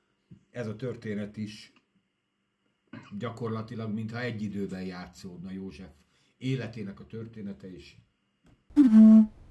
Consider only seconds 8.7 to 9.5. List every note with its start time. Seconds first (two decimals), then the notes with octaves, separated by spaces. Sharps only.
8.77 D4
8.83 C4
8.90 A3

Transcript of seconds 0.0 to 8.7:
ez a történet is gyakorlatilag, mintha egy időben játszódna József életének a története és